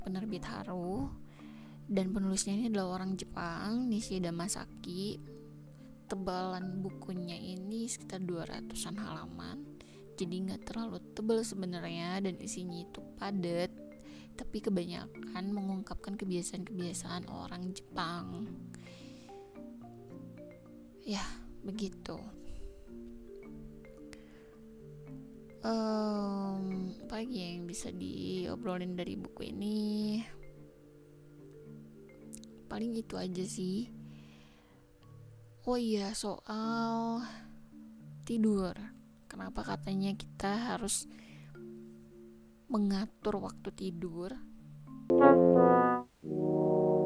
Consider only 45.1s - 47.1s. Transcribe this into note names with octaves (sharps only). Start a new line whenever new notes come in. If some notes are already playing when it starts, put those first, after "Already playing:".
Already playing: F2 F3
C#3 C#4
B2 B3
D#2 D#3 F#3